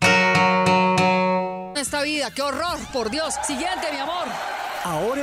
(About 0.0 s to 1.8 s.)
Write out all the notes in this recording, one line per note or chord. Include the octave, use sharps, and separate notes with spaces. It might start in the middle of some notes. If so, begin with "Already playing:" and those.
F#3 F#4 A#4
F#3
F#3
F#3